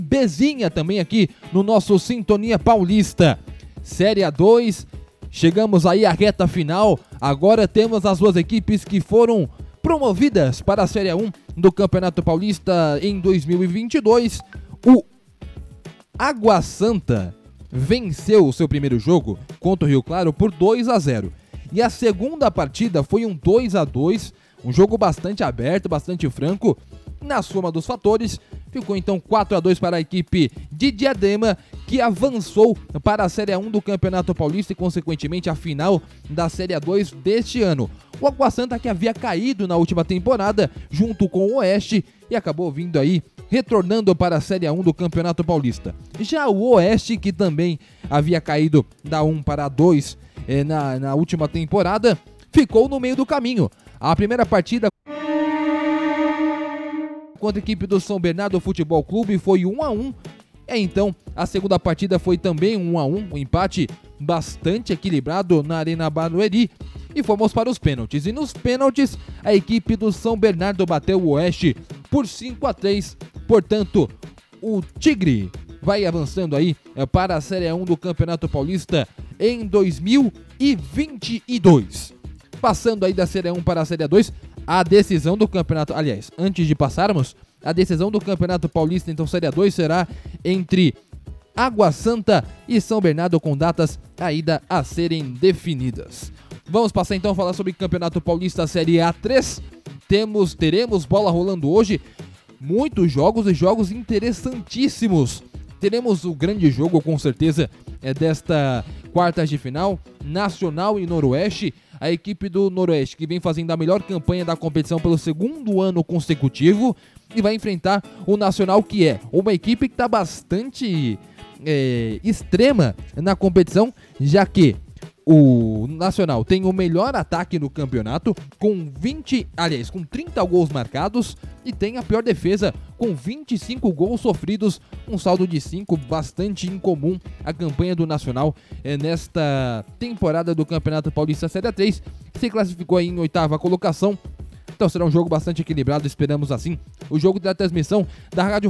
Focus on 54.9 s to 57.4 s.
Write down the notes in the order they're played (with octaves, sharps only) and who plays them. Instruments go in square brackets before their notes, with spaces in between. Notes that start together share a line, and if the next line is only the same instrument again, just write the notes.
[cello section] D4 D#4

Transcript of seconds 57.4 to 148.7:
contra a equipe do São Bernardo Futebol Clube foi 1 a 1. É, então, a segunda partida foi também 1 a 1, um empate bastante equilibrado na Arena Barueri. E fomos para os pênaltis. E nos pênaltis, a equipe do São Bernardo bateu o Oeste por 5 a 3. Portanto, o Tigre vai avançando aí é, para a Série 1 do Campeonato Paulista em 2022. Passando aí da Série 1 para a Série 2, a decisão do campeonato. Aliás, antes de passarmos, a decisão do Campeonato Paulista, então Série 2, será entre Água Santa e São Bernardo, com datas ainda a serem definidas. Vamos passar então a falar sobre Campeonato Paulista Série A3. Temos, teremos bola rolando hoje. Muitos jogos e jogos interessantíssimos. Teremos o grande jogo, com certeza, é desta quartas de final, Nacional e Noroeste a equipe do Noroeste, que vem fazendo a melhor campanha da competição pelo segundo ano consecutivo, e vai enfrentar o Nacional, que é uma equipe que está bastante é, extrema na competição, já que o Nacional tem o melhor ataque no campeonato, com 20, aliás, com 30 gols marcados, e tem a pior defesa, com 25 gols sofridos, um saldo de 5 bastante incomum a campanha do Nacional é, nesta temporada do Campeonato Paulista Série 3, que se classificou em oitava colocação. Então será um jogo bastante equilibrado, esperamos assim. O jogo da transmissão da Rádio